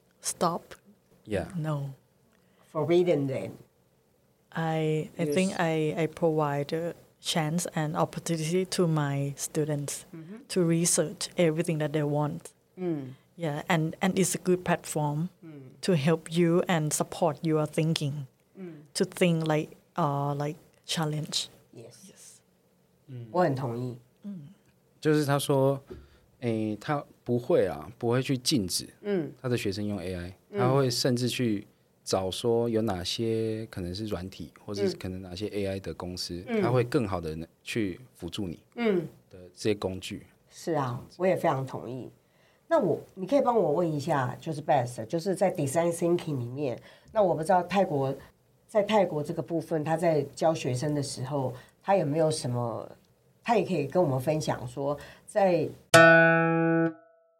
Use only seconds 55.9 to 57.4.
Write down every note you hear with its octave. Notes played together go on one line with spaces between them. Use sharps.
E3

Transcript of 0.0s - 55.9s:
Stop? Yeah. No. Forbidden them. I I think I I provide a chance and opportunity to my students mm-hmm. to research everything that they want. Mm. Yeah, and and it's a good platform mm. to help you and support your thinking. To think like, uh, like challenge. Yes, yes. 嗯，我很同意。嗯，就是他说，诶，他不会啊，不会去禁止。嗯，他的学生用 AI，他会甚至去 找说有哪些可能是软体，或者是可能哪些 AI 的公司，他会更好的去辅助你。嗯，的这些工具。是啊，我也非常同意。那我，你可以帮我问一下，就是 Beth，就是在 Design Thinking 里面，那我不知道泰国。在泰国这个部分，他在教学生的时候，他有没有什么？他也可以跟我们分享说，在